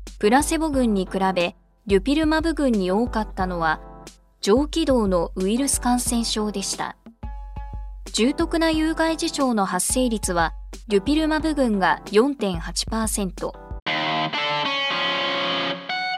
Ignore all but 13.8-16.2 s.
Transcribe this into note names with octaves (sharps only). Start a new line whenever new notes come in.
D#2
D4 A4
C#4
F3 C#4
F#5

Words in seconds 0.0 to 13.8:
プラセボ群に比べ、デュピルマブ群に多かったのは、上気道のウイルス感染症でした。重篤な有害事象の発生率は、デュピルマブ群が4.8%、